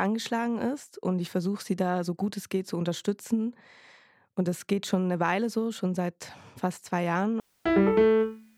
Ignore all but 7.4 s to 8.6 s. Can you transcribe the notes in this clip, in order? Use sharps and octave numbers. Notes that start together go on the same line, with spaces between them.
E4
G3
A4
A3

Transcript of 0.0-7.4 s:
angeschlagen ist und ich versuche sie da so gut es geht zu unterstützen. Und das geht schon eine Weile so, schon seit fast zwei Jahren.